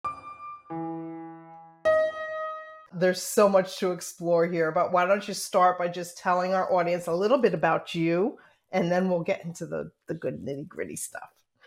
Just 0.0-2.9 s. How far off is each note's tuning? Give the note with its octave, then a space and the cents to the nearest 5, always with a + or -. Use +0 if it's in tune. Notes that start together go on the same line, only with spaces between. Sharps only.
D6 +15
E3 -10
D#5 +15